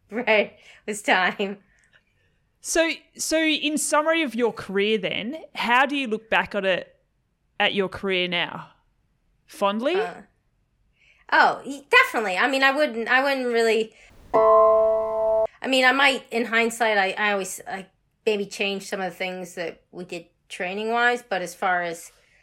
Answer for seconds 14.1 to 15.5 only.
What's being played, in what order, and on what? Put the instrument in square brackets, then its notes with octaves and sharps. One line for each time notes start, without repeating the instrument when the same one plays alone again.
[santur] A3 E5 B5 C6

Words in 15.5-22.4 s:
I mean, I might, in hindsight, I, I always I maybe change some of the things that we did training wise, but as far as,